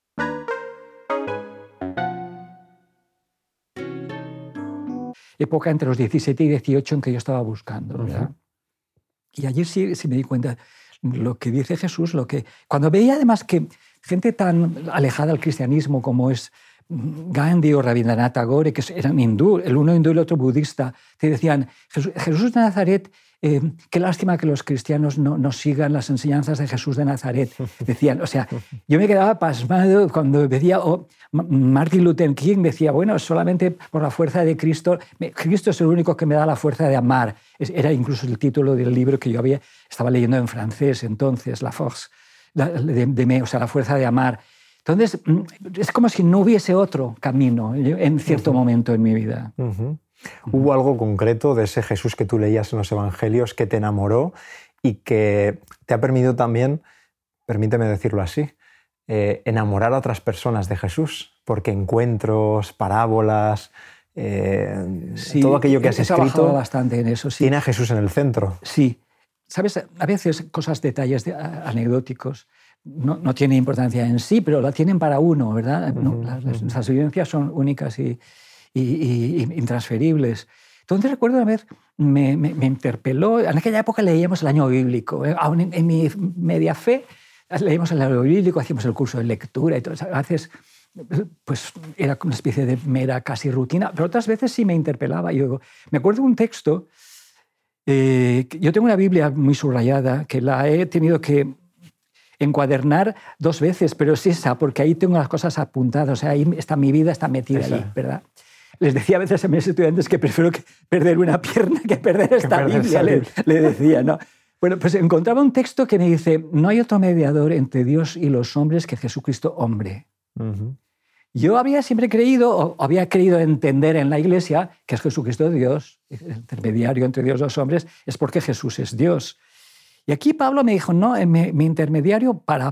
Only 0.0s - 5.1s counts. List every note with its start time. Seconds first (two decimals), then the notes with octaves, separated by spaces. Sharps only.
0.18 D#2 D4 B4 A#5 G#6
0.48 A#4 C5
1.10 C#4 D#4 G#4
1.27 G#2 B4 G#5
1.81 F#2
1.96 B1 F3 F#5
3.76 C3 E3 C#4 F#4
4.09 D#4 A4 C#5
4.55 G#2 C4 D4 A#4 E5 G#6
4.87 D#3 B3 F#4